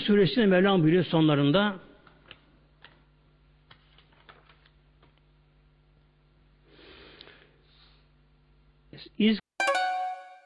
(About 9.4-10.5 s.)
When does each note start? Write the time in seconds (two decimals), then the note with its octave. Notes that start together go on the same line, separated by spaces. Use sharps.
9.60 G5
9.67 C#5
9.75 F#5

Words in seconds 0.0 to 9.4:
suresinde Mevlam buyuruyor sonlarında İz